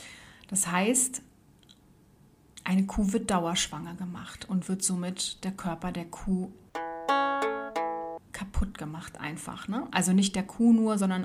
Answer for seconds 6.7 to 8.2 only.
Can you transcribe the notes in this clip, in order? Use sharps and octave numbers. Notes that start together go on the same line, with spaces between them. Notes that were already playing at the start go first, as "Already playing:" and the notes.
E3
C#4
A3
E3